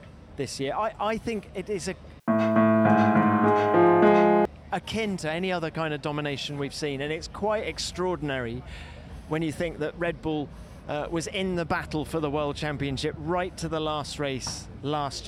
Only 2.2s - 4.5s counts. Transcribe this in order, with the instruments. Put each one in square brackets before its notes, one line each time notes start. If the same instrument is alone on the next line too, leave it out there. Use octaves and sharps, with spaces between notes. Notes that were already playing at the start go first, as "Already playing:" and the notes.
[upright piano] A2
A2
G#2
G#2
G#3
F3
G#3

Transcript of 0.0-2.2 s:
this year, I, I think it is a,